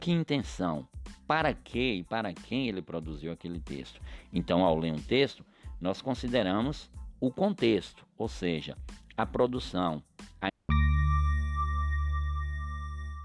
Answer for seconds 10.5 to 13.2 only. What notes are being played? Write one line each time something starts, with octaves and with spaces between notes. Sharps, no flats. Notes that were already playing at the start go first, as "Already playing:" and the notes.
D2 D6 A#6